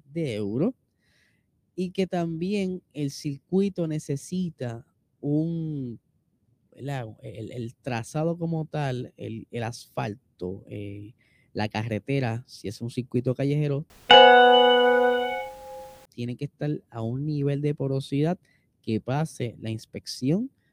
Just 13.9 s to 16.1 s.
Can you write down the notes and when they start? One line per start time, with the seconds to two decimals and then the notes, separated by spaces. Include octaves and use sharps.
14.11 B3 C5 F#5 G#5